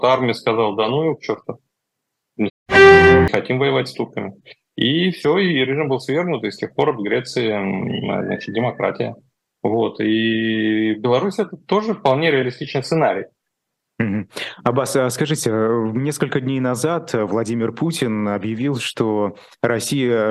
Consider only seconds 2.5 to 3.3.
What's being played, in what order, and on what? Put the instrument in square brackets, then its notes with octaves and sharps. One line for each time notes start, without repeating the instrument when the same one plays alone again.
[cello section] F2 C3 E3 G4